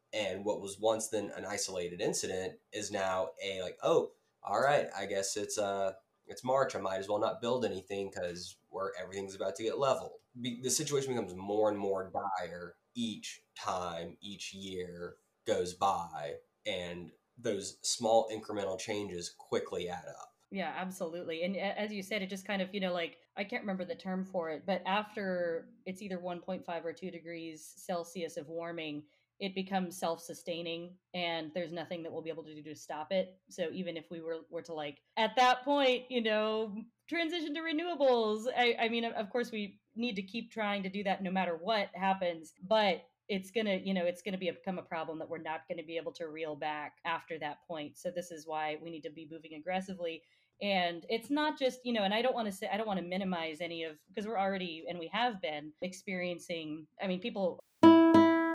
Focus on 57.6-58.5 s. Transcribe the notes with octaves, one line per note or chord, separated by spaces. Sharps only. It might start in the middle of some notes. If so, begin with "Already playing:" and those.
E4
E4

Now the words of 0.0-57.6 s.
And what was once then an isolated incident is now a like, oh, all right, I guess it's uh it's March. I might as well not build anything because where everything's about to get leveled. Be- the situation becomes more and more dire each time, each year goes by, and those small incremental changes quickly add up. Yeah, absolutely. And as you said, it just kind of, you know, like I can't remember the term for it, but after it's either 1.5 or 2 degrees Celsius of warming, it becomes self-sustaining and there's nothing that we'll be able to do to stop it. So even if we were were to like at that point, you know, transition to renewables, I, I mean, of course we need to keep trying to do that no matter what happens, but it's gonna you know it's gonna be a, become a problem that we're not going to be able to reel back after that point. So this is why we need to be moving aggressively. And it's not just you know and i don't want to say i don't want to minimize any of because we're already and we have been experiencing i mean people